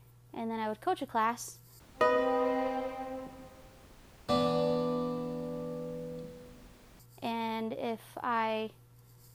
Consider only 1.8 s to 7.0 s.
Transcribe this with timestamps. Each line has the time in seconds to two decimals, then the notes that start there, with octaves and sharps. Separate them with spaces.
2.01 C4 B4 D#5
4.29 E3 B3 D4